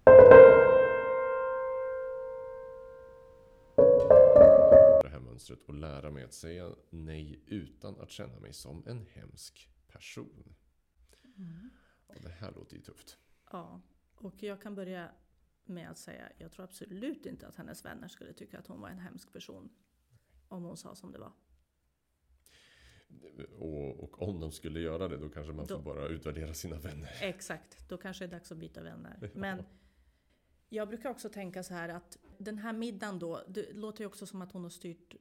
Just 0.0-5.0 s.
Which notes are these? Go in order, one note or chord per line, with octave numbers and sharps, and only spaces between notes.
C5
B4
A#4 C5
B4 C#5
C5 D5
D5
C#5 D#5
C#5 D#5